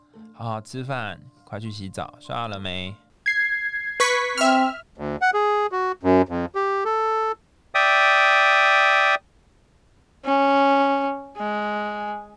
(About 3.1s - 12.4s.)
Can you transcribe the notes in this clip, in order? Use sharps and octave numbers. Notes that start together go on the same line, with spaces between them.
G#6 C7
B4 C#6 B6
C4 E5 F6
D2
F#5
G#4
F#4
F#2
F2
G4
A4
D5 E5 G5 D#6
C#4
G#3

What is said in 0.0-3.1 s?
好好吃饭，快去洗澡，刷牙了没？